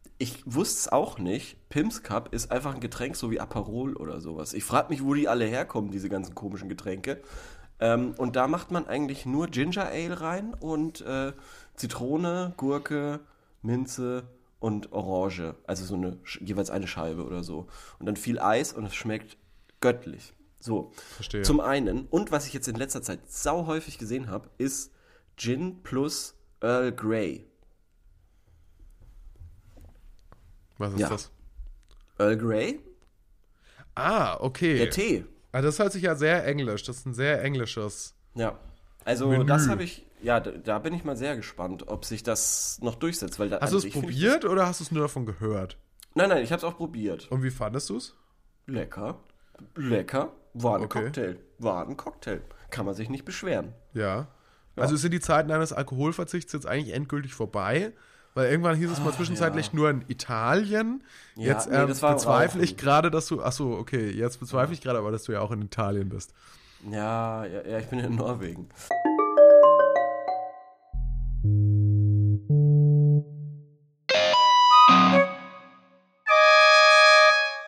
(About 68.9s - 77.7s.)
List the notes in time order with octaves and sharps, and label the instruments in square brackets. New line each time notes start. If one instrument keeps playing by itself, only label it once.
[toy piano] F5
D#4
G#4
D5
D5
C6
C#5
F5
F#5
[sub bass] E1
G#2
D3
[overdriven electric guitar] C5 D#5
B5
[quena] D#6
[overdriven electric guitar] F#3 C4
[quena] C#5
[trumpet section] C#5 G#5 [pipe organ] D#5 D6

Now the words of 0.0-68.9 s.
Ich wusste es auch nicht. Pims Cup ist einfach ein Getränk so wie Aperol oder sowas. Ich frage mich, wo die alle herkommen, diese ganzen komischen Getränke. Ähm, und da macht man eigentlich nur Ginger Ale rein und äh, Zitrone, Gurke, Minze und Orange. Also so eine, jeweils eine Scheibe oder so. Und dann viel Eis und es schmeckt göttlich. So. Verstehe. Zum einen. Und was ich jetzt in letzter Zeit sau häufig gesehen habe, ist Gin plus Earl Grey. Was ist Ja. das? Earl Grey? Ah, okay. Der Tee. Ah, das hört sich ja sehr englisch. Das ist ein sehr englisches. Ja. Also Menü. das habe ich, ja, da, da bin ich mal sehr gespannt, ob sich das noch durchsetzt. Weil da, Hast du an es sich find probiert oder hast du es nur davon gehört? Nein, nein, ich habe es auch probiert. Und wie fandest du es? Lecker. Lecker. War ein Okay. Cocktail. War ein Cocktail. Kann man sich nicht beschweren. Ja. Also sind die Zeiten eines Alkoholverzichts jetzt eigentlich endgültig vorbei? Weil irgendwann hieß es mal zwischenzeitlich Ah, ja. nur in Italien. Ja, jetzt nee, ähm, war bezweifle ich gerade, dass du. Achso, okay, jetzt bezweifle ich gerade aber, dass du ja auch in Italien bist. Ja, ja, ja ich bin in Norwegen.